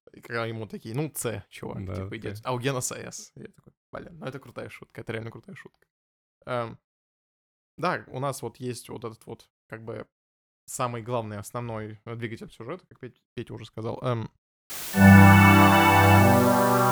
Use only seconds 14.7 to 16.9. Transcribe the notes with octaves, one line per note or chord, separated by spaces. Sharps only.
G2 E3 G3 F#5 A5
B2 G3